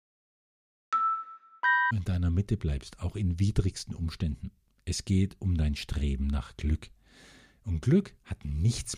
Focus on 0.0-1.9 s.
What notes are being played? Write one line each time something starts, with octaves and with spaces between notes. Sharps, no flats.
E6
B5 G6 A#6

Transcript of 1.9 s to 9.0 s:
in deiner Mitte bleibst, auch in widrigsten Umständen. Es geht um dein Streben nach Glück. Und Glück hat nichts